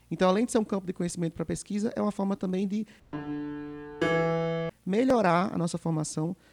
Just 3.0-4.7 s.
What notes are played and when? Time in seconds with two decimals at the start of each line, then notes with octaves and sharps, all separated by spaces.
3.13 D3
4.02 E3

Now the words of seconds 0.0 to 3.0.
Então, além de ser um campo de conhecimento para pesquisa, é uma forma também de